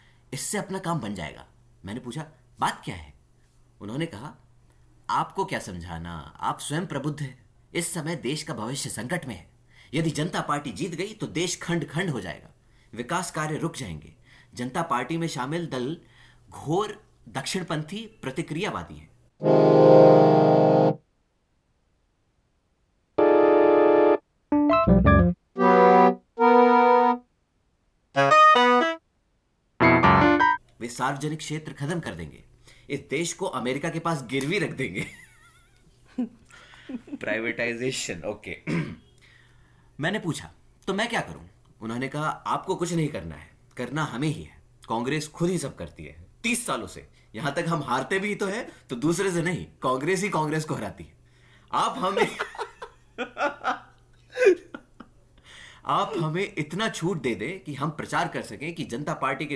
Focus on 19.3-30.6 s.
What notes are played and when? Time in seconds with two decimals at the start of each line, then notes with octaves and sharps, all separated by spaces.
19.42 C3 D#3 F3 G#3
23.18 D#4 F4 G#4 A4 D5
24.52 D4
24.70 E5 C6 E6
24.87 B1 F3 G3
25.04 C#2 F#2 D5 D6 G#6
25.19 F3
25.58 F#3 B3 G4
26.40 B3 A#4
28.16 C#3
28.30 D#5
28.55 B3
28.81 E4
29.80 F2 B2 E4 C7 C#7
30.03 C#2 F#2 A5 D6
30.21 D4 F4
30.40 A#5 B5 G6